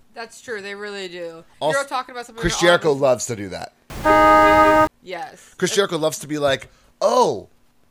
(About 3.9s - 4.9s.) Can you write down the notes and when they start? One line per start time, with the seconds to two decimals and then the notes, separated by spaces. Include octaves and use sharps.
4.05 D#4 G#4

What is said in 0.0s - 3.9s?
that's true. They really do. Also, you're talking about something. Chris Jericho loves to do that.